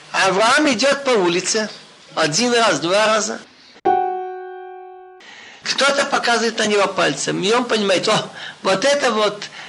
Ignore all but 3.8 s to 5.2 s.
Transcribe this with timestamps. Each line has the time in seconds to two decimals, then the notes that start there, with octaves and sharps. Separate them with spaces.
3.85 F#4 F#5 G5